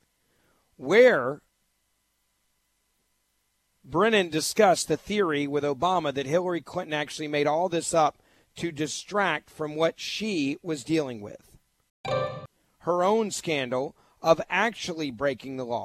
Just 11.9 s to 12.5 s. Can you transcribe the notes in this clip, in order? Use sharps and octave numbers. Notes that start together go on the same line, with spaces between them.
C5 D5 G5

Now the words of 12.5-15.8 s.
her own scandal of actually breaking the law.